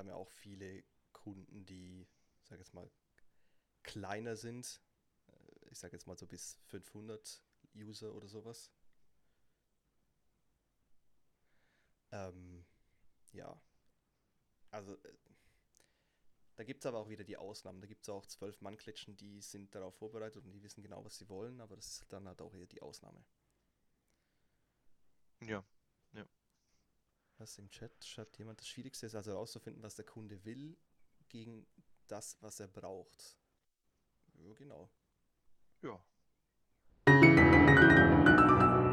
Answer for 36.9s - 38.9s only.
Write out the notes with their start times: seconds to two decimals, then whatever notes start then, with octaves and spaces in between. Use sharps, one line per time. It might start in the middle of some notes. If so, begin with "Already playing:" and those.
37.07 C#3 A#6
37.22 E3 C#7
37.37 E1 B6
37.53 D2 B6
37.67 C#3 A#6
37.77 F#6
37.82 E3 G6
37.90 A#6
37.97 E1 G6
38.12 D2
38.26 B1 F#6
38.38 B2 E6
38.49 D6
38.57 B1 E6
38.72 B2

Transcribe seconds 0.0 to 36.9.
haben ja auch viele Kunden, die, sag jetzt mal, kleiner sind. Äh, Ich sag jetzt mal so bis 500 User oder sowas. Ähm, ja, also äh, da gibt es aber auch wieder die Ausnahmen. Da gibt es auch zwölf Mann-Klitschen, die sind darauf vorbereitet und die wissen genau, was sie wollen, aber das ist dann halt auch eher die Ausnahme. ja. Was im Chat schreibt jemand, das Schwierigste ist also herauszufinden, was der Kunde will, gegen das, was er braucht. Ja, genau. Ja.